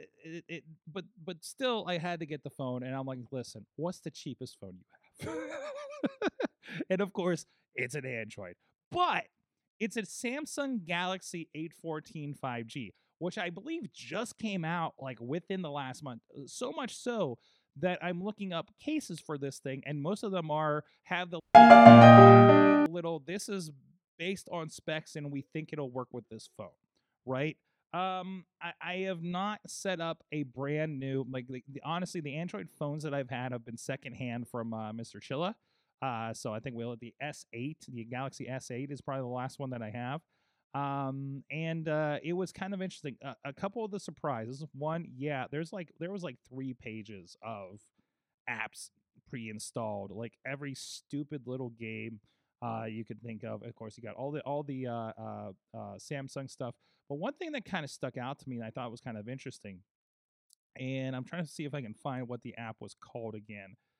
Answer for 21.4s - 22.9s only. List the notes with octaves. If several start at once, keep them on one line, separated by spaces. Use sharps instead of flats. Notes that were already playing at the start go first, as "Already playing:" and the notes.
A#3 F5 G#5
D5 F5
A#2 D5 F5
D#5 G5
G3
D4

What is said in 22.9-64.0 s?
little this is based on specs and we think it'll work with this phone, right? Um, I, I have not set up a brand new like the, the, honestly the Android phones that I've had have been secondhand from uh, Mr. Chilla. Uh, so I think we'll the S8, the Galaxy S8 is probably the last one that I have. Um, and uh, it was kind of interesting. A couple of the surprises. One, yeah, there's like there was like three pages of apps pre-installed, like every stupid little game uh, you could think of. Of course, you got all the all the uh, uh, uh Samsung stuff. But one thing that kind of stuck out to me and I thought was kind of interesting, and I'm trying to see if I can find what the app was called again.